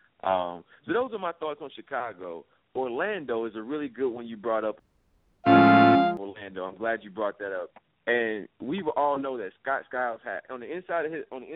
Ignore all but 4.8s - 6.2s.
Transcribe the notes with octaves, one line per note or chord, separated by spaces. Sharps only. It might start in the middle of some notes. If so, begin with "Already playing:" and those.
A2 F3 G#3 C#4 F4 F5